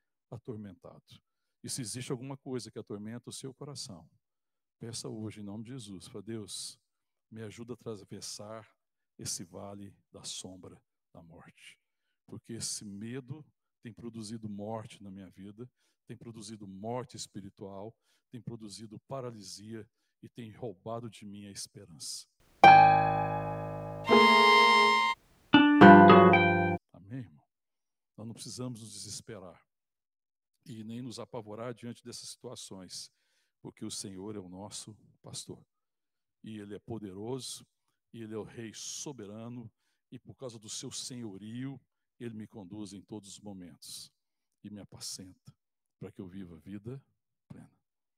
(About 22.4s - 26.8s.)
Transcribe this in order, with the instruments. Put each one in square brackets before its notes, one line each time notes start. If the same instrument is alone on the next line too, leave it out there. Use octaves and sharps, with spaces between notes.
[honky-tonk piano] G#1 G#5 [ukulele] G5
[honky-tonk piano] A3 A#3 G#4 [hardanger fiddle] A#5 C6
[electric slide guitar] D4
[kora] G2 F3 B4
[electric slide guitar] F#3 F#4 G#4
G5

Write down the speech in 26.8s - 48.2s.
Amém, irmão? Nós não precisamos nos desesperar e nem nos apavorar diante dessas situações, porque o Senhor é o nosso pastor. E Ele é poderoso, e Ele é o Rei soberano, e por causa do seu senhorio, Ele me conduz em todos os momentos e me apacenta para que eu viva a vida plena.